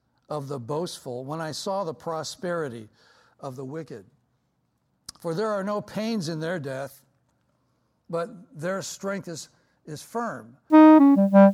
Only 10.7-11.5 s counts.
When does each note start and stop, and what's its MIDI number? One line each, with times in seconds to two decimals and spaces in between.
10.73 10.98 63
10.99 11.14 61
11.16 11.25 55
11.31 11.45 55